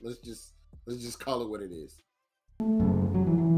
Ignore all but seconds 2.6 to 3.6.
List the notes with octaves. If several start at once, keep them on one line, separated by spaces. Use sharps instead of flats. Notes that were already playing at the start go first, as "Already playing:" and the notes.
Already playing: A3
F#2 C#3
F#3
E3
E3